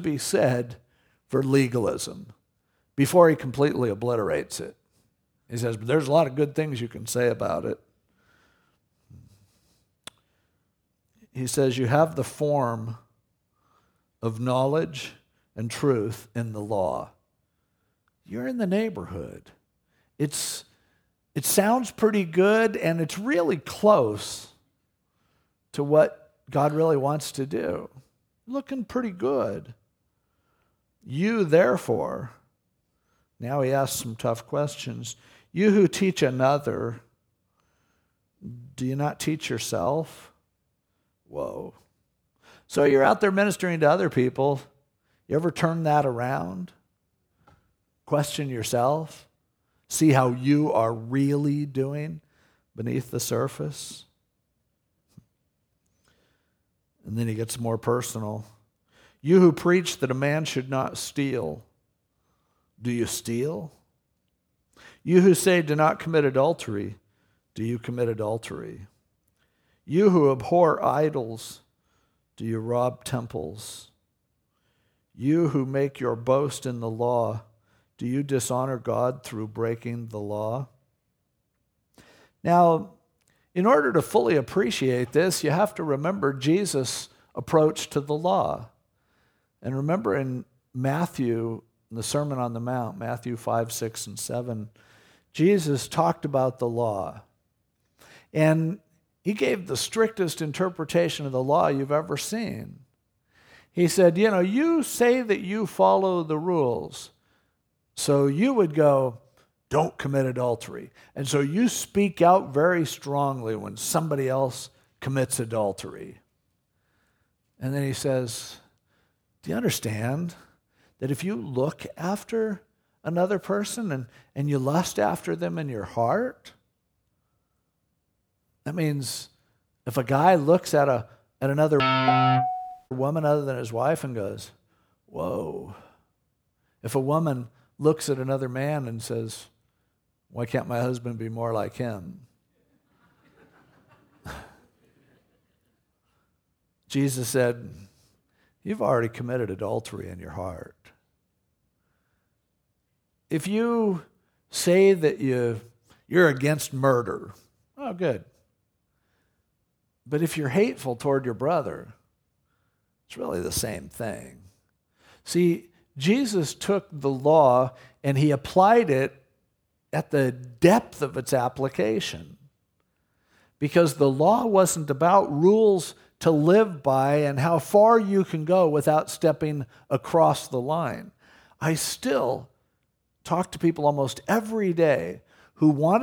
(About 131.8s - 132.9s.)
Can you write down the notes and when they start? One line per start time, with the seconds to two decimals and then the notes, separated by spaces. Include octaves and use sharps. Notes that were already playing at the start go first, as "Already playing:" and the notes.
Already playing: C3
132.08 F#5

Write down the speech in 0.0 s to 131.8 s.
be said for legalism before he completely obliterates it. He says, but there's a lot of good things you can say about it. He says, you have the form of knowledge and truth in the law. You're in the neighborhood. It's, it sounds pretty good and it's really close to what God really wants to do. Looking pretty good. You, therefore, now he asks some tough questions. You who teach another, do you not teach yourself? Whoa. So you're out there ministering to other people. You ever turn that around? Question yourself? See how you are really doing beneath the surface? And then he gets more personal. You who preach that a man should not steal, do you steal? You who say, do not commit adultery, do you commit adultery? You who abhor idols, do you rob temples? You who make your boast in the law, do you dishonor God through breaking the law? Now, in order to fully appreciate this, you have to remember Jesus' approach to the law. And remember in Matthew, in the Sermon on the Mount, Matthew 5, 6, and 7, Jesus talked about the law. And he gave the strictest interpretation of the law you've ever seen. He said, You know, you say that you follow the rules. So you would go, Don't commit adultery. And so you speak out very strongly when somebody else commits adultery. And then he says, Do you understand that if you look after another person and, and you lust after them in your heart, that means if a guy looks at, a, at another